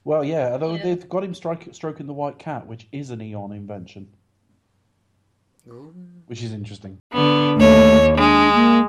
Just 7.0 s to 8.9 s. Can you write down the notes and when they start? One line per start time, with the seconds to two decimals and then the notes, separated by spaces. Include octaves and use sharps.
7.12 D3 B3
7.57 D#2 A3 C#5
8.16 G#3 D4
8.54 A#3